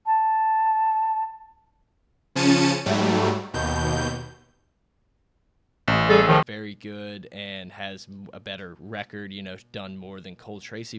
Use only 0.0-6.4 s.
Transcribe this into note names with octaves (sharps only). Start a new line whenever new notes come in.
A5
C#3 F3 C#4 A5 C#7 D#7
G#2 F#3 G3 A3
D#2 B2 G6
A1
G3 G#4 A4
A2 D#3 F3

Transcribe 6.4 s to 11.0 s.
very good and has a better record, you know, done more than Cole Tracy,